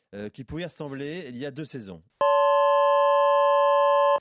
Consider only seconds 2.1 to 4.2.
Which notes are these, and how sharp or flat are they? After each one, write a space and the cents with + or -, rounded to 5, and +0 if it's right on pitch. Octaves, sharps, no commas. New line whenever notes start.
C#5 +45 A5 +0 C6 +0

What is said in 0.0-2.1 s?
euh, qui pouvait ressembler il y a deux saisons.